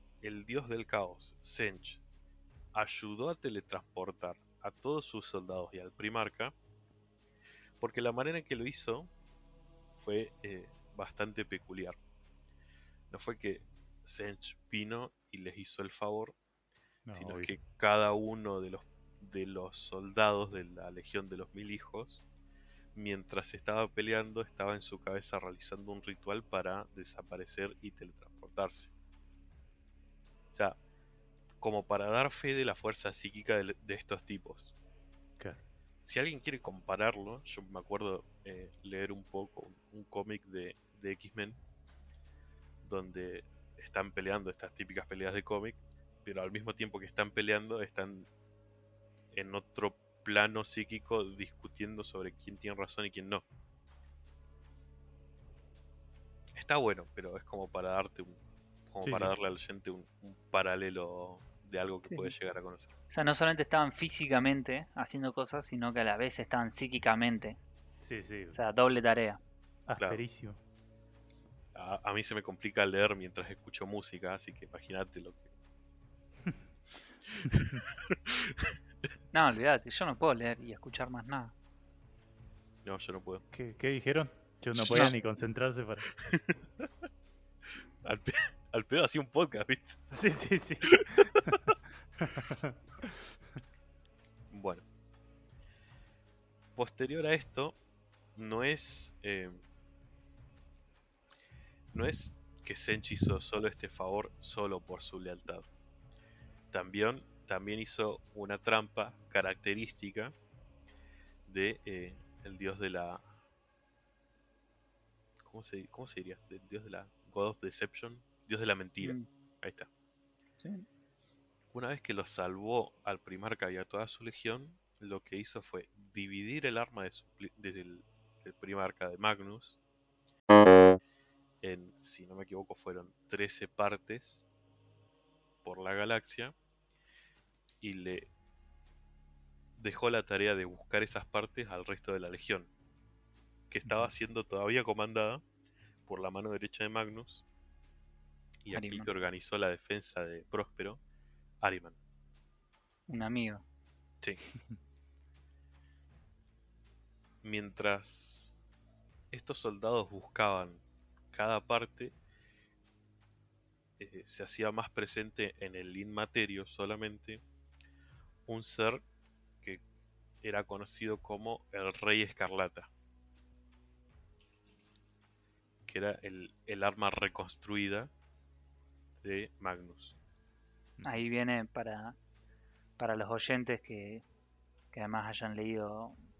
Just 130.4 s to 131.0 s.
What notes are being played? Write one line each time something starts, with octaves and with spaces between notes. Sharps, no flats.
G#2
F#2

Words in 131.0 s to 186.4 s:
en, si no me equivoco, fueron 13 partes por la galaxia y le dejó la tarea de buscar esas partes al resto de la legión, que estaba siendo todavía comandada por la mano derecha de Magnus y aquel Ahriman. que organizó la defensa de Próspero, Ariman. Un amigo. Sí. Mientras estos soldados buscaban cada parte, eh, se hacía más presente en el inmaterio solamente un ser que era conocido como el Rey Escarlata, que era el, el arma reconstruida de Magnus. Ahí viene para, para los oyentes que, que además hayan leído